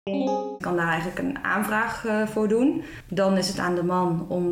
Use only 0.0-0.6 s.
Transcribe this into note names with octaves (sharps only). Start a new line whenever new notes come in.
G3
C#4
C4
G#4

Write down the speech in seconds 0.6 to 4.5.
kan daar eigenlijk een aanvraag eh, voor doen. Dan is het aan de man om